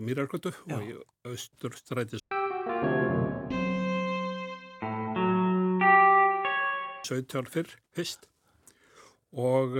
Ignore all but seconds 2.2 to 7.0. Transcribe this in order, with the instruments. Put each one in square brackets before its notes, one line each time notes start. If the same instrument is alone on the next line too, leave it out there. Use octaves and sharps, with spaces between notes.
[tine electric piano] G4 G5 E6
F#4
A#3 F4
D2 C3 F3 C#5
F#2 B2
[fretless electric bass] F#3 C4 [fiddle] C5
[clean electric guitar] A2
F#3
G4
C#5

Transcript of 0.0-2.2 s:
Mýrargötu og í austurstræti